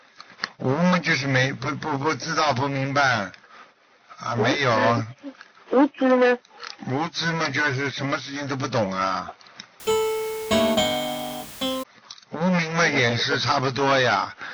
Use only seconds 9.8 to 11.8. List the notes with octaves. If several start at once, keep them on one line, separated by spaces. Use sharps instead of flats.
A4 B5
D#2 A3 D4 C#5 A#5 B5
D3 B3 D#5 G5
C4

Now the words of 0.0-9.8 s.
无嘛就是没不不不知道不明白啊，没有。无知呢？无知嘛就是什么事情都不懂啊，